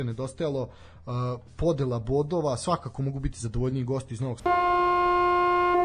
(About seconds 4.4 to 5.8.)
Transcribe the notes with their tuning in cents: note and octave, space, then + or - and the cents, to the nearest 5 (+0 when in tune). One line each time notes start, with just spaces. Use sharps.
F4 +25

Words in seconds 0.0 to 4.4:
je nedostajalo. Uh, podela bodova, svakako mogu biti zadovoljniji gosti iz Novog